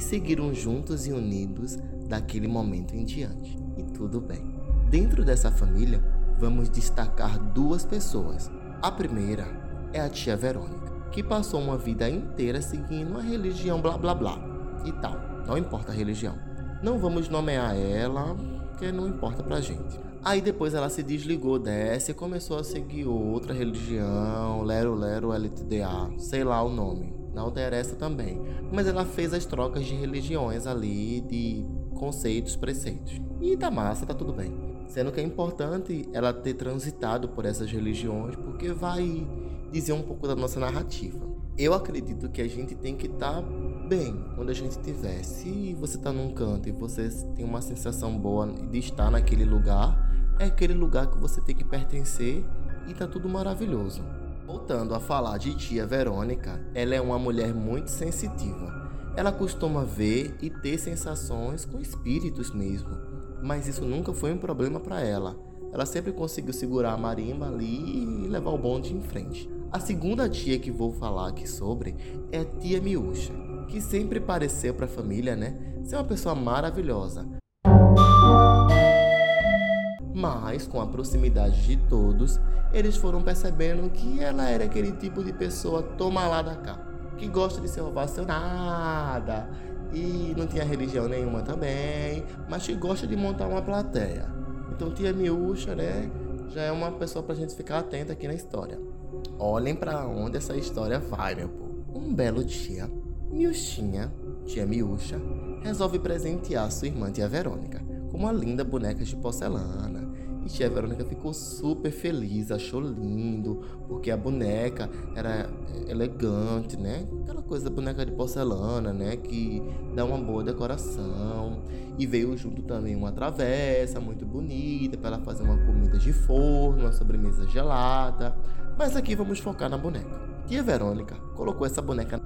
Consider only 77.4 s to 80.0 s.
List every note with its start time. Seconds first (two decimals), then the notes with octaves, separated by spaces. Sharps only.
77.65 G1 G2 D3 F#3 G3
77.97 D6
78.22 A#3 D4 F#4
78.68 D#3 D#4 E5
79.40 G3